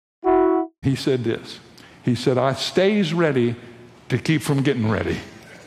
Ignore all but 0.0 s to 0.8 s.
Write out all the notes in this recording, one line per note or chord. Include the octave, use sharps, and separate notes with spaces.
E4 F#4